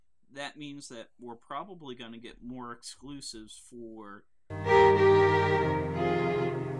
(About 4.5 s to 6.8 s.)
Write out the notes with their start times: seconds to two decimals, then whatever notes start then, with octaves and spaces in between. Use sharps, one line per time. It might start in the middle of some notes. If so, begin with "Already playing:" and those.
Already playing: G2 D#3
4.66 G4 A#4
4.98 G4 A#4
5.63 F2 C3 D#3
5.95 F4 G#4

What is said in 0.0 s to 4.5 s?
That means that we're probably going to get more exclusives for